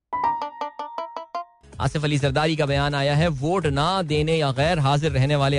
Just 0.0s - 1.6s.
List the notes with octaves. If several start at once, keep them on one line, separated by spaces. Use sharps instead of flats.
B5
G4 A#5
D4
D4
D4
E4
E4
F4